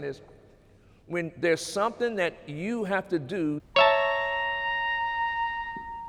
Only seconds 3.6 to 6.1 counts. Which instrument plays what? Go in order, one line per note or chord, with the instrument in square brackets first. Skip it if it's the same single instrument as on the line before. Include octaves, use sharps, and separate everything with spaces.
[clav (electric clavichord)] C#5 E5 A5 [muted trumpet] A#5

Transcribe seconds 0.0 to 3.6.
is when there's something that you have to do